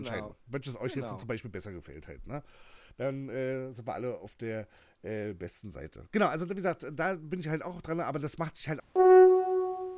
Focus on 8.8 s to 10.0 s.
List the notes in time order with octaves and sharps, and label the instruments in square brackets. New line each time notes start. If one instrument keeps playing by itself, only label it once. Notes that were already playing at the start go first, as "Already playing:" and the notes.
[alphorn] F#4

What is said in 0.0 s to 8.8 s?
entscheiden, welches euch genau. jetzt zum Beispiel besser gefällt halt. Ne? Dann äh, sind wir alle auf der äh, besten Seite. Genau, also wie gesagt, da bin ich halt auch dran, aber das macht sich halt